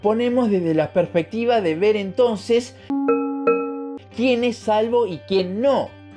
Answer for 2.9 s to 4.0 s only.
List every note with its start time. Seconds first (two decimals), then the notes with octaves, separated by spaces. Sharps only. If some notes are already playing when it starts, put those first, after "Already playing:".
Already playing: C#4
3.08 A#4
3.47 A#4